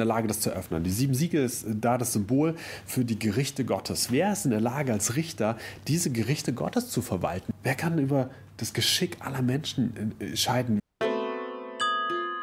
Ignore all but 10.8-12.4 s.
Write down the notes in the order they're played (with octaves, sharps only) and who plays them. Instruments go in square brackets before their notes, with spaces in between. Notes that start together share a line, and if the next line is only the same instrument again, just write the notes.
[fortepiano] A3 [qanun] B3 C4 F#4
[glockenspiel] D#6 G#6 F#7
[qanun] F4